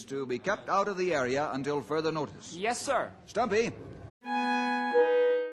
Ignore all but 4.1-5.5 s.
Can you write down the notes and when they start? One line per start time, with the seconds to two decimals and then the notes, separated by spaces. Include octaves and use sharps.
4.25 B3 G#5
4.94 D#4 B4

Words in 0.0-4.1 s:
to be kept out of the area until further notice. Yes, sir. Stumpy,